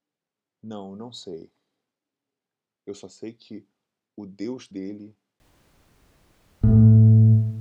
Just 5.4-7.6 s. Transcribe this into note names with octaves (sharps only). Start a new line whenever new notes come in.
A2